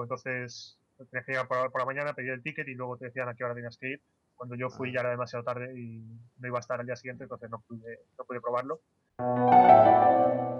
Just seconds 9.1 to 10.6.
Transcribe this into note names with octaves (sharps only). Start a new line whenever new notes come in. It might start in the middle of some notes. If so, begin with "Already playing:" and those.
B2
B3
G5
F#3 F#5 A5
F#5
A2 E5 G5
E4 D5 F#5
C4 D5 F#5
B2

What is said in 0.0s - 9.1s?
Entonces tenías que llegar por, la mañana, pedir el ticket y luego te decían a qué hora tenías que ir. Cuando yo fui ah. ya era demasiado tarde y no iba a estar al día siguiente, entonces no pude, no pude probarlo.